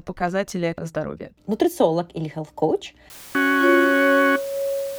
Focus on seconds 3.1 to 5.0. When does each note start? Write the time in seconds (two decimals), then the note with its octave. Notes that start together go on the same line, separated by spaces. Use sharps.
3.35 C#4 F#4
3.61 F4 C#5
3.83 C#5